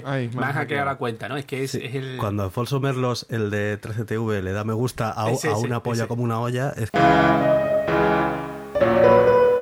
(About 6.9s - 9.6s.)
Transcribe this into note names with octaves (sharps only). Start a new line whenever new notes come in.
C#2 C#3 E3 G#3 F5
E5
D#5
D#5
C#2 C#3 E3 G#3
D5
A#1 A#2 F#3 C#5
B4
B4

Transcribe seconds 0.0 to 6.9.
Ay, me han hackeado la cuenta, ¿no? Es que es, Sí, es el. Cuando Alfonso Merlos, el de 13TV, le da me gusta a, Ese, a ese, una polla ese. como una olla, es